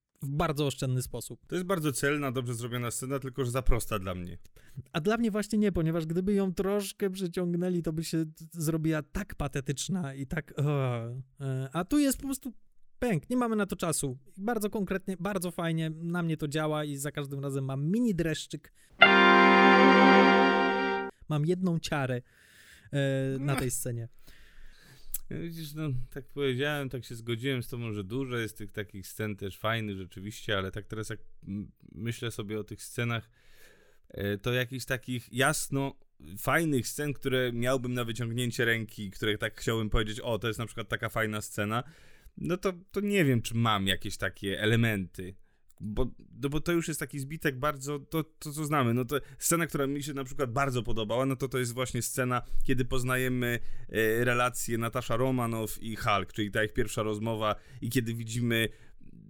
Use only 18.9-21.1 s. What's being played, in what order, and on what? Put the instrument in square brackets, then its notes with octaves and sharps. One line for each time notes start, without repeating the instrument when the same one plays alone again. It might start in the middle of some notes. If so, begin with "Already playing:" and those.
[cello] G3 C4 [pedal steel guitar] F4 F5 [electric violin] G4 A#4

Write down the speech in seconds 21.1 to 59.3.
mam jedną ciarę e, na tej scenie. Widzisz, no, tak powiedziałem, tak się zgodziłem z tobą, że dużo jest tych takich scen też fajnych rzeczywiście, ale tak teraz jak myślę sobie o tych scenach, e, to jakichś takich jasno fajnych scen, które miałbym na wyciągnięcie ręki, które tak chciałbym powiedzieć, o, to jest na przykład taka fajna scena, no to, to nie wiem, czy mam jakieś takie elementy. Bo, no bo to już jest taki zbitek bardzo, to, to co znamy, no to scena, która mi się na przykład bardzo podobała, no to to jest właśnie scena, kiedy poznajemy e, relacje Natasza Romanow i Hulk, czyli ta ich pierwsza rozmowa i kiedy widzimy